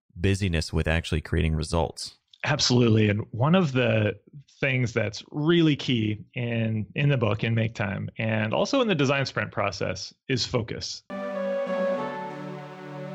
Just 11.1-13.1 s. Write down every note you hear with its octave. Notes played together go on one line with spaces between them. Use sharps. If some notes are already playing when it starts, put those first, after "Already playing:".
Already playing: G3 B3 D5
C#5
F#3 A3 C#5
D3 F#3 A4
D3 F#3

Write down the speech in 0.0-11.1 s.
busyness with actually creating results. Absolutely. And one of the things that's really key in in the book in Make Time and also in the design sprint process is focus.